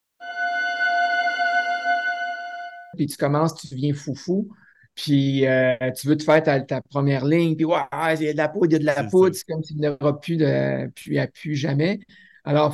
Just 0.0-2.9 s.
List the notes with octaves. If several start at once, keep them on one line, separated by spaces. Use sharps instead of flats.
F5 F#6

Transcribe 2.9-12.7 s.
puis tu commences, tu deviens foufou. Puis euh, tu veux te faire ta, première ligne, puis ouais, il y a de la poudre, il y a de la poudre, c'est comme s'il n'y aura plus de plus à plus jamais. Alors,